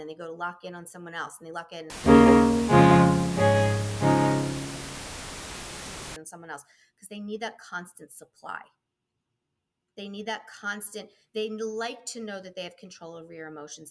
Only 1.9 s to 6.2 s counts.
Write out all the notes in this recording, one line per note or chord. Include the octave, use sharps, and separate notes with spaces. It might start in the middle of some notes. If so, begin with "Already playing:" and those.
D#2 C#3 A#3
F2 C#3 F3 G#3 F4
G#2 G#3 C#4 G#4
C#3 F3 G#3 D#4